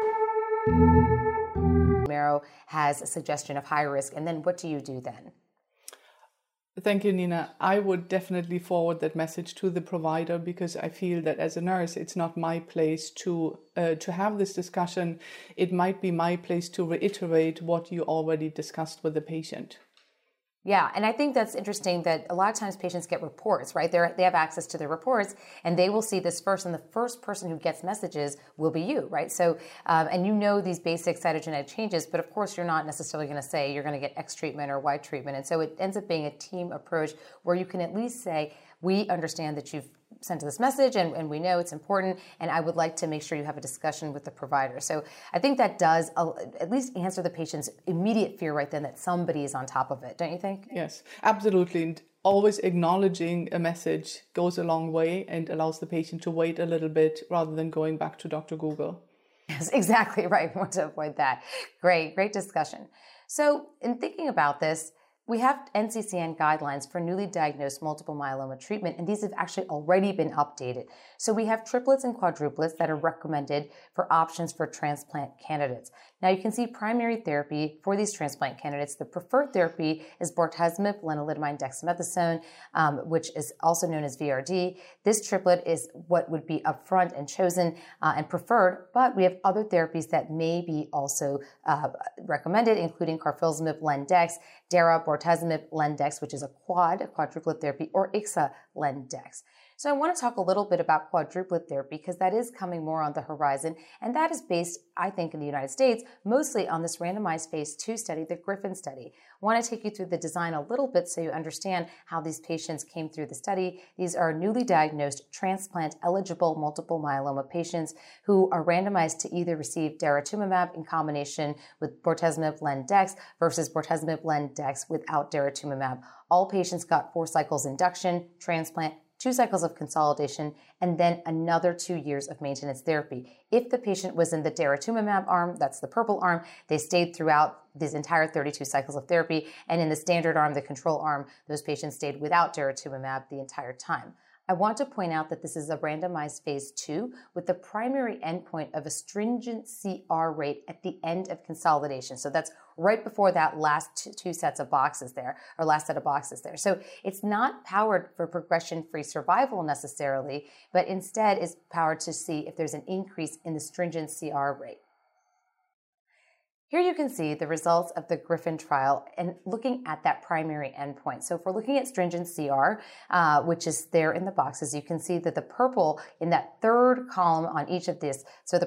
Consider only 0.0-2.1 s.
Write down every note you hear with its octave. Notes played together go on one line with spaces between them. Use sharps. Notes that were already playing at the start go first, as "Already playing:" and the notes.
Already playing: A4
E2 B2
E2 B2 G4